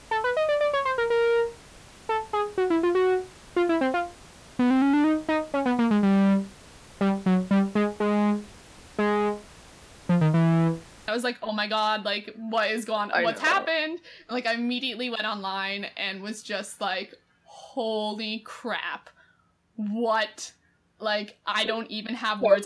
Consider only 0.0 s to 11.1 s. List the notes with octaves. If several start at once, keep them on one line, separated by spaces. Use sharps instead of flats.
A4
B4
D#5
D5
D5
C#5
C5
A#4
A#4
A4
G#4
F#4
E4
F4
F#4
F4
E4
C4
F4
B3
C4
C#4
D4
D#4
D#4
C#4
B3
A#3
G#3
G3
G3
F#3
G3
G#3
G#3
G#3
F3
D#3
E3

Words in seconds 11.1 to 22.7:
I was like, oh my god, like what is going on? What's happened? And, like I immediately went online and was just like, holy crap, what? Like, I don't even have words.